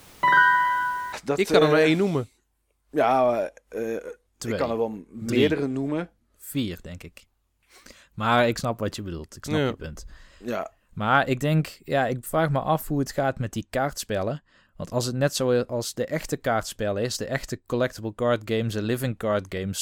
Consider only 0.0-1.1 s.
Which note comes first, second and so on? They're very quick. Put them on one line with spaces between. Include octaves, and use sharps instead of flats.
B5 A#6 G6 F#6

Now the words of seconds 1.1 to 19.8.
dat... Ik kan er maar één noemen. Ja, eh, Twee. ik kan er wel meerdere noemen. Vier, denk ik. Maar ik snap wat je bedoelt. Ik snap Ja. je punt. Ja, Maar ik denk, ja, ik vraag me af hoe het gaat met die kaartspellen. Want als het net zo als de echte kaartspellen is, de echte collectible card games, de living card games,